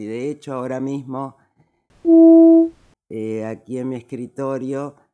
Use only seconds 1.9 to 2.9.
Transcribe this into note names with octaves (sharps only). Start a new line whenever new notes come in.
E4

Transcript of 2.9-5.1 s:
aquí en mi escritorio